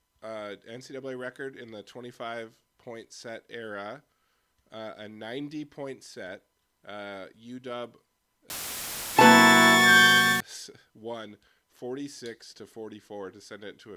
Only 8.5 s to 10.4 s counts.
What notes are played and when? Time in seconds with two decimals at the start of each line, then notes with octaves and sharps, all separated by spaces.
9.18 C3 F#3 A#3 E4 B4 A5 C#6 A6
9.86 G6